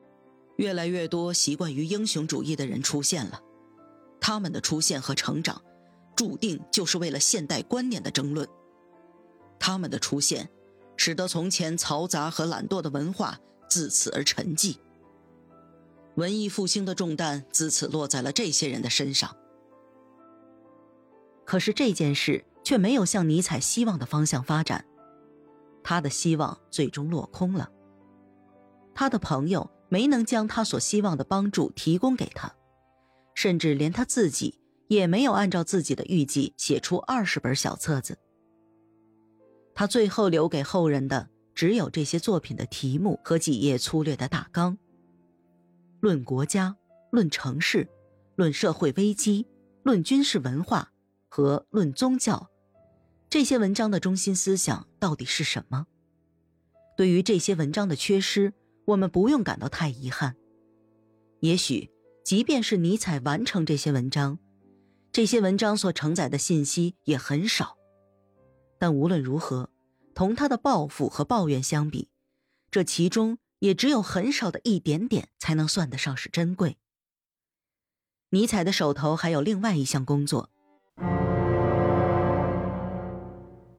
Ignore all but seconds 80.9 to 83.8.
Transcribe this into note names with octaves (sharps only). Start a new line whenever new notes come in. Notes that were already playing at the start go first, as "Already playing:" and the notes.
A#1 F#2 B2 D3 F3 F#3